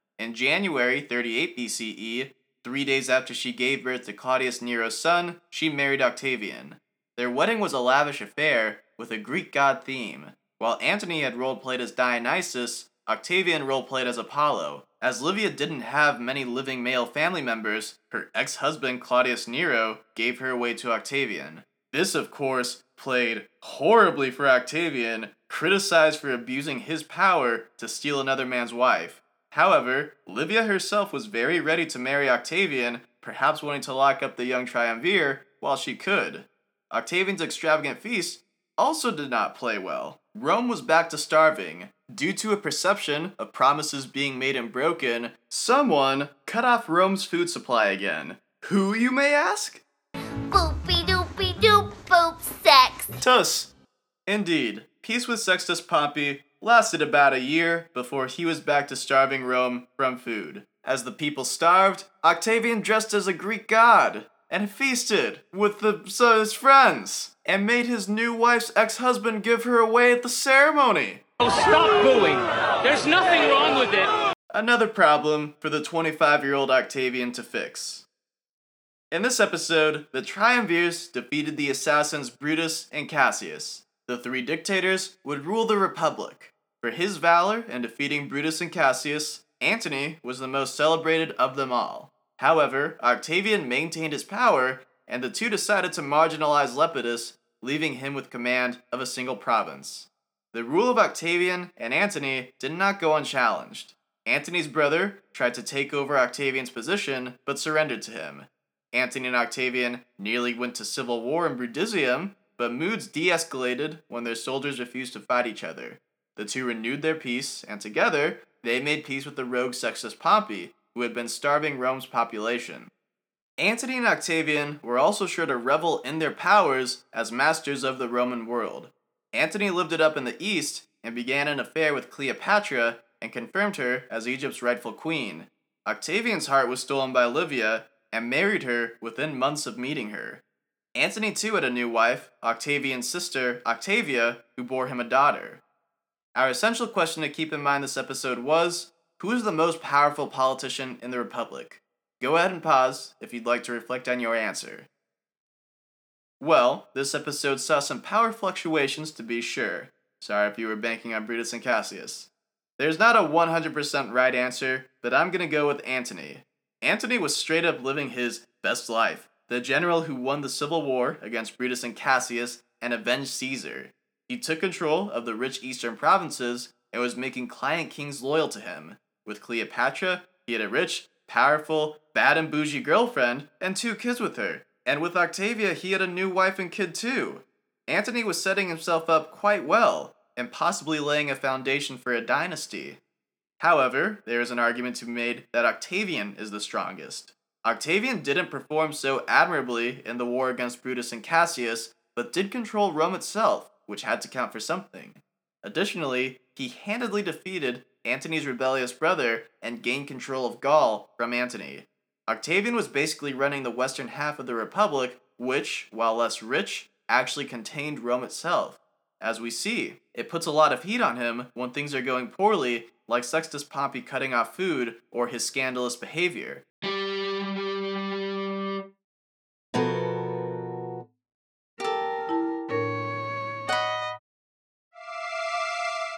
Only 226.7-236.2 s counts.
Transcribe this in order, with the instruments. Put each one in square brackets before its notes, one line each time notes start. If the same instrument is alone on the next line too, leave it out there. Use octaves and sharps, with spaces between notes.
[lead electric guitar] G3 G4
[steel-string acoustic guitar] B2 F3 B3 F#4 A4 A#4
[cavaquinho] G4 A4 [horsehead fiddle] A#4
[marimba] E4 A5
[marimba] A2 D4 A#4 [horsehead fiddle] C#5
[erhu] D#5 [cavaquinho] F#5 B5
[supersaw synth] E5 F5 D6 C7 E7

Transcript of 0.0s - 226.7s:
In January 38 BCE, three days after she gave birth to Claudius Nero's son, she married Octavian. Their wedding was a lavish affair with a Greek god theme. While Antony had role played as Dionysus, Octavian role played as Apollo. As Livia didn't have many living male family members, her ex husband Claudius Nero gave her away to Octavian. This, of course, played horribly for Octavian, criticized for abusing his power to steal another man's wife. However, Livia herself was very ready to marry Octavian, perhaps wanting to lock up the young triumvir while she could. Octavian's extravagant feast also did not play well. Rome was back to starving. Due to a perception of promises being made and broken, someone cut off Rome's food supply again. Who, you may ask? Boopy doopy doop boop sex. Tus. Indeed, peace with Sextus Pompey lasted about a year before he was back to starving Rome from food. As the people starved, Octavian dressed as a Greek god and feasted with the, so his friends and made his new wife's ex-husband give her away at the ceremony. Oh, stop booing! There's nothing wrong with it! Another problem for the 25-year-old Octavian to fix. In this episode, the triumvirs defeated the assassins Brutus and Cassius. The three dictators would rule the Republic. For his valor in defeating Brutus and Cassius, Antony was the most celebrated of them all. However, Octavian maintained his power, and the two decided to marginalize Lepidus, leaving him with command of a single province. The rule of Octavian and Antony did not go unchallenged. Antony's brother tried to take over Octavian's position, but surrendered to him. Antony and Octavian nearly went to civil war in Brundisium, but moods de escalated when their soldiers refused to fight each other. The two renewed their peace, and together, they made peace with the rogue Sextus Pompey, who had been starving Rome's population. Antony and Octavian were also sure to revel in their powers as masters of the Roman world. Antony lived it up in the east and began an affair with Cleopatra and confirmed her as Egypt's rightful queen. Octavian's heart was stolen by Livia and married her within months of meeting her. Antony too had a new wife, Octavian's sister, Octavia, who bore him a daughter. Our essential question to keep in mind this episode was Who is the most powerful politician in the Republic? Go ahead and pause if you'd like to reflect on your answer. Well, this episode saw some power fluctuations to be sure. Sorry if you were banking on Brutus and Cassius. There's not a 100% right answer, but I'm gonna go with Antony. Antony was straight up living his best life, the general who won the civil war against Brutus and Cassius and avenged Caesar. He took control of the rich eastern provinces and was making client kings loyal to him. With Cleopatra, he had a rich, powerful, bad and bougie girlfriend and two kids with her. And with Octavia, he had a new wife and kid too. Antony was setting himself up quite well and possibly laying a foundation for a dynasty. However, there is an argument to be made that Octavian is the strongest. Octavian didn't perform so admirably in the war against Brutus and Cassius, but did control Rome itself, which had to count for something. Additionally, he handedly defeated Antony's rebellious brother and gained control of Gaul from Antony. Octavian was basically running the western half of the Republic, which, while less rich, actually contained Rome itself. As we see, it puts a lot of heat on him when things are going poorly, like Sextus Pompey cutting off food or his scandalous behavior.